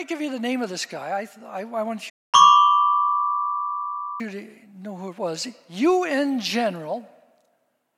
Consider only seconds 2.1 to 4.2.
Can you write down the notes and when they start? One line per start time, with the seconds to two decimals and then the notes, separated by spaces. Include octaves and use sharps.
2.34 B5 C#6 D6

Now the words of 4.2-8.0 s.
you to know who it was. UN General.